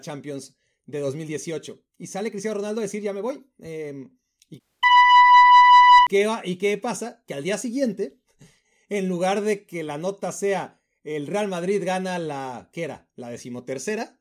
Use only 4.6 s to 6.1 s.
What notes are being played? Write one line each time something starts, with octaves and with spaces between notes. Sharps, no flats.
B5